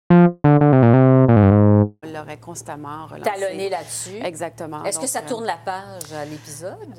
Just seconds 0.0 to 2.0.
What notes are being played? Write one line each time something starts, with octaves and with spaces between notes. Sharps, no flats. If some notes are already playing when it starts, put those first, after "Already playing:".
F3
D3
D3
C3
A#2
C3
A#2
G#2
G2
G#2